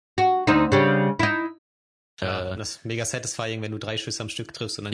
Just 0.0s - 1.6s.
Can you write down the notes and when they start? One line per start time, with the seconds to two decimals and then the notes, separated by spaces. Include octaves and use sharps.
0.18 F#4
0.47 D2 C4 D#4
0.72 C#3 G3
1.19 D#4 E4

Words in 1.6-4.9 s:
Ja, äh, das ist mega satisfying, wenn du drei Schüsse am Stück triffst und dann